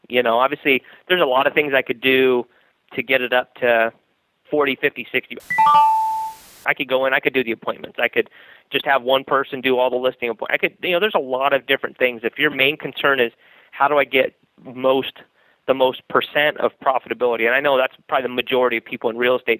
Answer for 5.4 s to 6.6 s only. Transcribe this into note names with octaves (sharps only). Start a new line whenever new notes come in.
B6
A5
D6
A5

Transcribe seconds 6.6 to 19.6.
I could go in, I could do the appointments. I could just have one person do all the listing appointments. I could, you know, there's a lot of different things. If your main concern is how do I get most the most percent of profitability, and I know that's probably the majority of people in real estate.